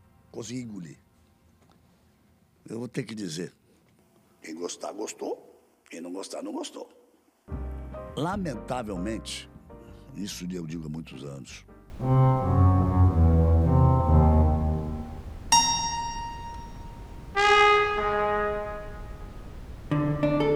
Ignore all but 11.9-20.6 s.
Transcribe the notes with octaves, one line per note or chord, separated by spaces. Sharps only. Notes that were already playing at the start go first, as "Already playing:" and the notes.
C3
F#2
F#2
E2
C3
D#2
A#5
G#4
G#3
D3
D4
A4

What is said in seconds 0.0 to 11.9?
conseguir engolir. Eu vou ter que dizer. Quem gostar, gostou. Quem não gostar, não gostou. Lamentavelmente, isso eu digo há muitos anos.